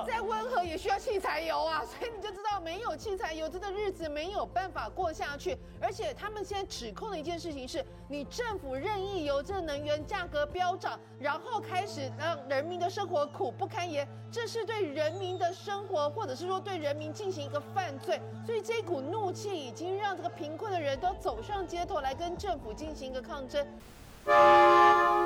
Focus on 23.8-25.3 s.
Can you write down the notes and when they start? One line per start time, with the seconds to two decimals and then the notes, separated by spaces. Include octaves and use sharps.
24.28 F4 G#4 D5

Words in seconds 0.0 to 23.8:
再温和也需要汽柴油啊， 所以你就知道，没有汽柴油，这个日子没有办法过下去。而且他们现在指控的一件事情是，你政府任意由这能源价格飙涨，然后开始让人民的生活苦不堪言，这是对人民的生活，或者是说对人民进行一个犯罪。所以这一股怒气已经让这个贫困的人都走上街头来跟政府进行一个抗争。